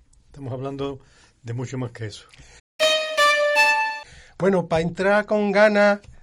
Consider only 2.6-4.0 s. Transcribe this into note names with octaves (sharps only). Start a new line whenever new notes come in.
D#5
D5
A5